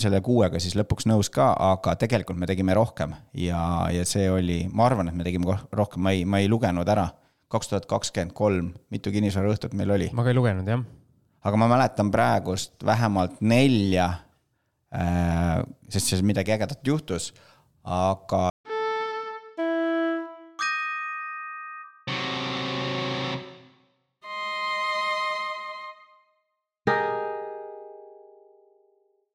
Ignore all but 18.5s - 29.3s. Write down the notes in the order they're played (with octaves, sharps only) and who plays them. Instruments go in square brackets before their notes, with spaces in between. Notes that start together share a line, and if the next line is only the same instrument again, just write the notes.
[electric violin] A4
[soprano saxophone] E4
[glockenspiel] D6 D#6 G6 A#6 D#7
[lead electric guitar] C3 F#3
[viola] D#5 C6
[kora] G4 G#4 A#4 D#5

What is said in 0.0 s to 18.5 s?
selle kuuega siis lõpuks nõus ka, aga tegelikult me tegime rohkem. Ja, ja see oli, ma arvan, et me tegime rohkem, ma ei, ma ei lugenud ära. kaks tuhat kakskümmend kolm, mitu kinnisvaraõhtut meil oli, ma ka ei lugenud jah. Aga ma mäletan praegust vähemalt nelja äh, sest seal midagi ägedat juhtus. Aga